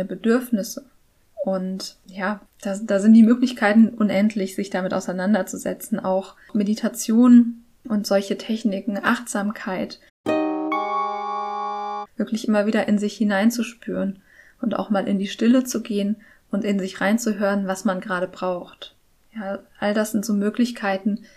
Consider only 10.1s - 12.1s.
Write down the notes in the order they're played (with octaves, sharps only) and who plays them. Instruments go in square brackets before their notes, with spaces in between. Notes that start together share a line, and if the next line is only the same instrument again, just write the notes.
[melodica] F#3 [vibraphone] D#4 [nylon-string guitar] G4 D#5
[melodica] G#3 D6 [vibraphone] G5 [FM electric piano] C#6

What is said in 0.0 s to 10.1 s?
Bedürfnisse? Und ja, da, da sind die Möglichkeiten unendlich, sich damit auseinanderzusetzen. Auch Meditation und solche Techniken, Achtsamkeit,